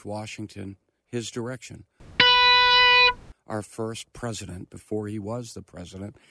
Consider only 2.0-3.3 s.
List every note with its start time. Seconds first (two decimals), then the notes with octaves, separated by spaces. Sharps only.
2.20 B4